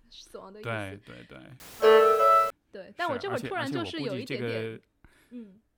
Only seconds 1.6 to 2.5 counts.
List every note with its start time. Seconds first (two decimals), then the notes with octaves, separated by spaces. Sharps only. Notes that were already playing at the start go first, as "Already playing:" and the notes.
1.82 A3 A4 A#4 D5
1.99 E5
2.19 C#5 E5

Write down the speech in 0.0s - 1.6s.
死亡的意对思，对对，